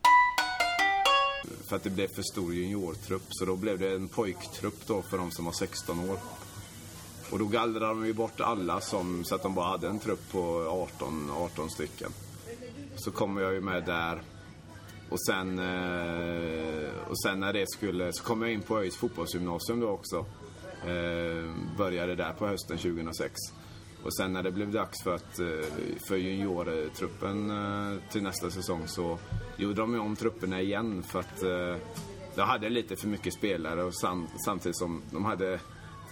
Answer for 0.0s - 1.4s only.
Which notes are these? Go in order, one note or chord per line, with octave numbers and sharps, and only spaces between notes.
B5
F#5
F5
G4
C#5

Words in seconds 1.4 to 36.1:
för att det blev för stor juniortrupp. Så då blev det en pojktrupp då för de som var 16 år. Och då gallrade de ju bort alla som, så att de bara hade en trupp på 18, 18 stycken. Så kommer jag ju med där. Och sen, eh, och sen när det skulle, så kom jag in på ÖIS fotbollsgymnasium då också. Eh, började där på hösten 2006. Och sen när det blev dags för, att, eh, för juniortruppen eh, till nästa säsong så gjorde de ju om trupperna igen för att eh, de hade lite för mycket spelare och sam, samtidigt som de hade